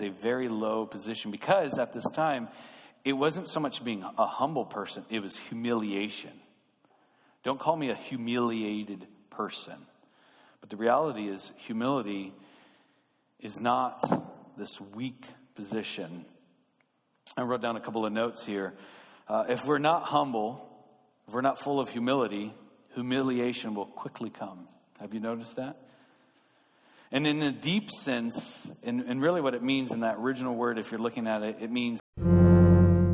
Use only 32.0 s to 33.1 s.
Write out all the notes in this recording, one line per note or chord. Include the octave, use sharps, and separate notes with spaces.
F#1 F3